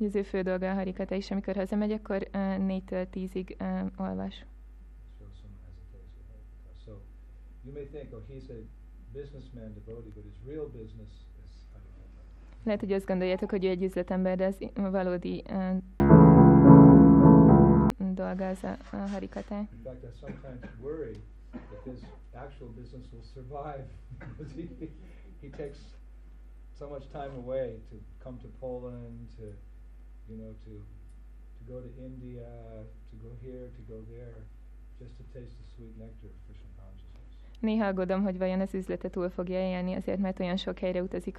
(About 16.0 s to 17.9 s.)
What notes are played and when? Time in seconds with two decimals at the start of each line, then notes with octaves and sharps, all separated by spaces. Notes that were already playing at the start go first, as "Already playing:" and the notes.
Already playing: C#2
16.09 C#3 E3 A3
16.37 C#2
16.65 C#3 E3 A3
16.93 C#2
17.20 C#3 E3 A3
17.48 C#2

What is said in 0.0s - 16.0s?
hogy az ő fő dolga a harikata, és amikor hazamegy, akkor uh, 4-től 10-ig uh, olvas. So you may think, oh, he's a businessman devotee, but his real business is Harikatha. Lehet, hogy azt gondoljátok, hogy ő egy üzletember, de az valódi uh,